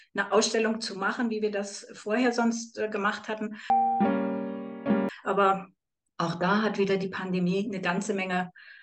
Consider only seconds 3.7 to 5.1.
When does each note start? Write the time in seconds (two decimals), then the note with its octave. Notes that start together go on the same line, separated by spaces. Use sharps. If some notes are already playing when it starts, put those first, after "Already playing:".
Already playing: A#3 G5
4.00 G3 A#3 C#4
4.86 G3 A#3 C#4